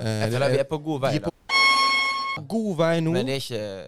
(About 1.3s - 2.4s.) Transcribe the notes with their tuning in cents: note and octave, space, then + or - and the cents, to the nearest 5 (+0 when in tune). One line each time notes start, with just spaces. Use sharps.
C#6 -30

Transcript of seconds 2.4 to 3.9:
på god vei nå, Men det er ikke